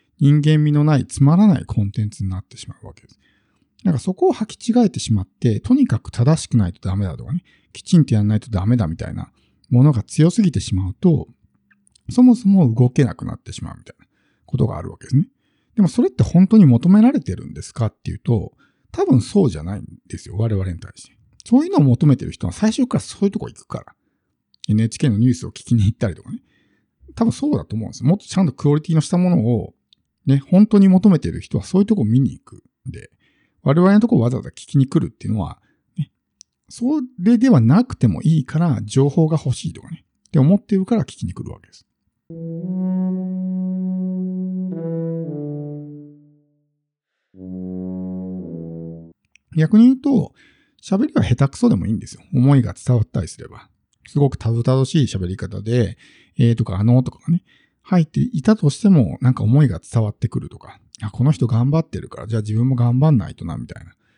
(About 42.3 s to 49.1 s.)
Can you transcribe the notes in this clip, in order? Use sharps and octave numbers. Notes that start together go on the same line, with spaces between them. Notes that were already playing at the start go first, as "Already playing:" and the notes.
Already playing: E3
F#3
F#3
E3
D3
F#2
E2